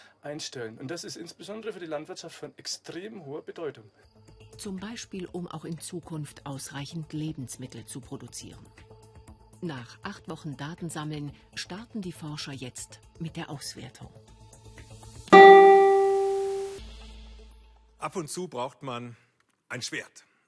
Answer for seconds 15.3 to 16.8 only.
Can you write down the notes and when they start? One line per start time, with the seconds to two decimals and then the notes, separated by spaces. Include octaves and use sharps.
15.33 G4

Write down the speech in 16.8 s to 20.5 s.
Ab und zu braucht man ein Schwert,